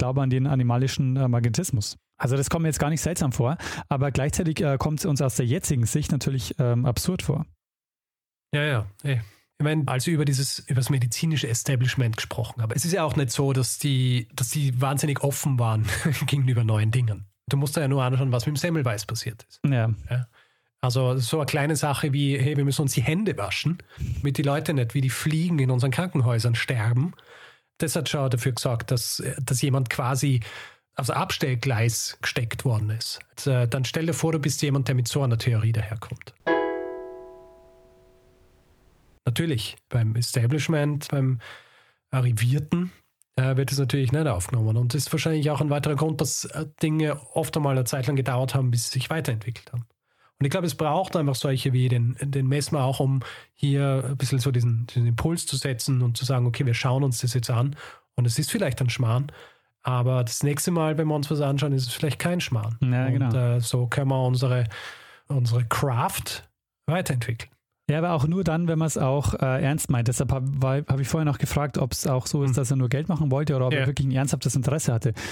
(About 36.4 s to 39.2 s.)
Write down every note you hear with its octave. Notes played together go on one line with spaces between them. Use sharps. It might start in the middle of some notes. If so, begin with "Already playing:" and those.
E4 F#4 G#4 B4